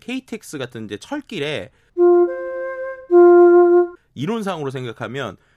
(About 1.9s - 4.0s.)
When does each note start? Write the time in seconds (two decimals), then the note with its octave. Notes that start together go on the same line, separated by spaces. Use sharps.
1.96 F4
2.27 C5
3.10 F4